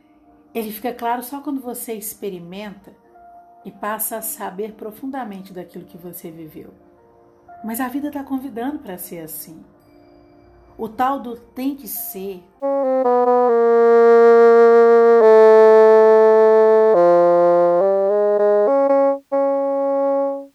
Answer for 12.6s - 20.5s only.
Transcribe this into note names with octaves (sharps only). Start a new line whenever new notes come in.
C#4
C4
B3
B3
A#3
A3
F3
G3
G#3
G#3
C#4
C#4
C#4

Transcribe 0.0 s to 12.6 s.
Ele fica claro só quando você experimenta e passa a saber profundamente daquilo que você viveu. Mas a vida está convidando para ser assim. O tal do tem que ser,